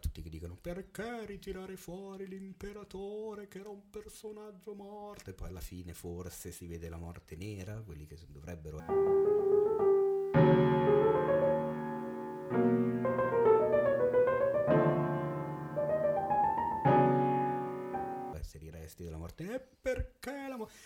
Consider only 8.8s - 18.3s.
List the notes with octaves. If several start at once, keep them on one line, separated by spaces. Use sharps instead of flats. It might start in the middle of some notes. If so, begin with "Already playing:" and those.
Already playing: E2
G4
G4
G#4
G4
G#4
A4
G4
D#2 C#3 F#3
G#4
A4
C5
C#5
C#5
B2 F#3 A#3
C5
C5
A#4
A4
D#5
D5
C#5
B4
B4
C5
C#5
D5
D#2 D3 F3 A3 C4 D#5
D5
D#5
D5
G5
G#5
A5
A#5
A5
C#3 F#3 B3 D4 G#5
G5